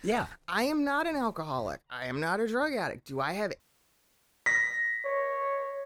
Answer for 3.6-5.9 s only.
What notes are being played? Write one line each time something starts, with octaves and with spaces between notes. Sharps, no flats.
A#6 B6
C#5